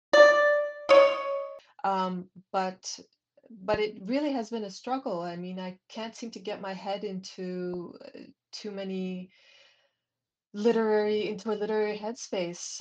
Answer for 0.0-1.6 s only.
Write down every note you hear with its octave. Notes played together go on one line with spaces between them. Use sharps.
D5
C#5 D#5